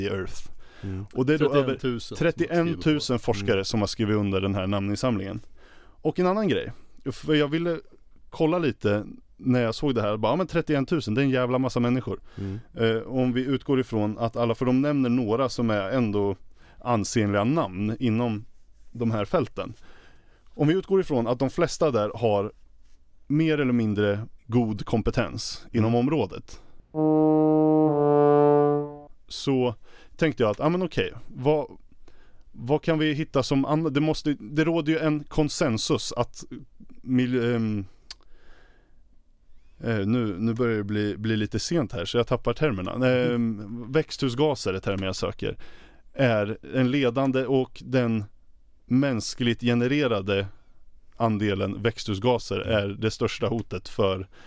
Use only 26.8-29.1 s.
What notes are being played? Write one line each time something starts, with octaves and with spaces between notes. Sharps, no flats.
D#3
D3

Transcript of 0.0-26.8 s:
the Earth. Mm. Och det är då över 31 000. som 31 man 000 skriver på. forskare som har skrivit under den här namninsamlingen. Och en annan grej, för jag ville kolla lite när jag såg det här, bara, ja, men 31 000, det är en jävla massa människor. Mm. Eh, om vi utgår ifrån att alla, för de nämner några som är ändå ansenliga namn inom de här fälten. Om vi utgår ifrån att de flesta där har mer eller mindre god kompetens inom Mm. området.